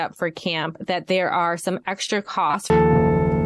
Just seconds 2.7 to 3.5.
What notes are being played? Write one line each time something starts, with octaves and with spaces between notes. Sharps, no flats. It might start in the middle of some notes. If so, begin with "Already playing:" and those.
Already playing: D#2 F3 A4
F#1